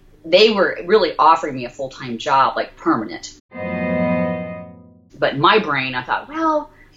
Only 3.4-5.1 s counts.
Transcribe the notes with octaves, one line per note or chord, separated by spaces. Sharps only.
F#2 A2 F3 B3 C5 D#5